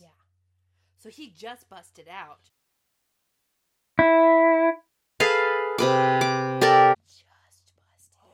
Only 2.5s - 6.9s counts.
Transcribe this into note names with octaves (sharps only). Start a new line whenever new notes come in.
E4
G#4 A4 B4 F5
C3 B4 D6
D6
G4 A4 A#4 D5